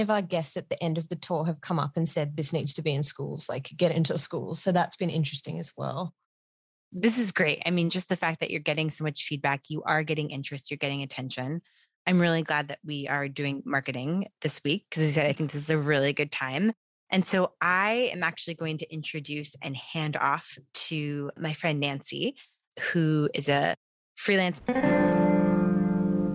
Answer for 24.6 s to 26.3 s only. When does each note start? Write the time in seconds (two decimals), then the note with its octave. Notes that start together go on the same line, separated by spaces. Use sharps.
24.68 B3
24.75 C4
24.83 G2 D3 F3 D4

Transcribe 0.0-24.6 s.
of our guests at the end of the tour have come up and said this needs to be in schools, like get into schools. So that's been interesting as well. This is great. I mean, just the fact that you're getting so much feedback, you are getting interest, you're getting attention. I'm really glad that we are doing marketing this week because I said I think this is a really good time. And so I am actually going to introduce and hand off to my friend Nancy, who is a freelance